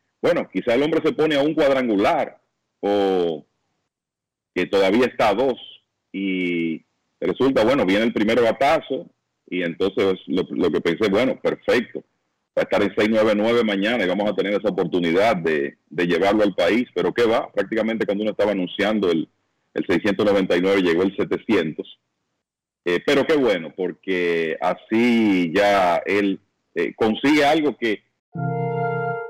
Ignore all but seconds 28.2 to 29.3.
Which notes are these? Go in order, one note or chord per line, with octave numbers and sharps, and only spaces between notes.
C3 E3 A4 A#4 F5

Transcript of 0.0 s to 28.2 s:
bueno, quizá el hombre se pone a un cuadrangular o que todavía está a dos y resulta, bueno, viene el primer batazo y entonces lo, que pensé, bueno, perfecto, va a estar en 699 mañana y vamos a tener esa oportunidad de, de llevarlo al país, pero ¿qué va? Prácticamente cuando uno estaba anunciando el, el 699 llegó el 700. Eh, pero qué bueno, porque así ya él eh, consigue algo que